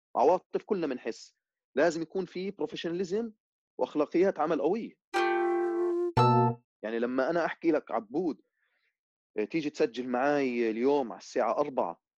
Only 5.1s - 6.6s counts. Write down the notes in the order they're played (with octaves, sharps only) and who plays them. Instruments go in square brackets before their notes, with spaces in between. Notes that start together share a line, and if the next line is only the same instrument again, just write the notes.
[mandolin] A3 C#4 G4 [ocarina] F4
[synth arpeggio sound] B2 A#3 [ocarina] F#4 [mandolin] A5 E6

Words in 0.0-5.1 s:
عواطف كلنا بنحس. لازم يكون في بروفيشناليزم وأخلاقيات عمل قوية.